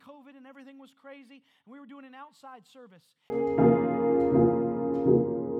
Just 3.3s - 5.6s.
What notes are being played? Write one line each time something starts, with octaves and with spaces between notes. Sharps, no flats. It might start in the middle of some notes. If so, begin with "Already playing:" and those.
Already playing: C#3 A#3 G#4
C#3 F3 A#3 F4 G#4
C#3 F3 A#3 F4 G#4
C#3 F3 A#3 F4 G#4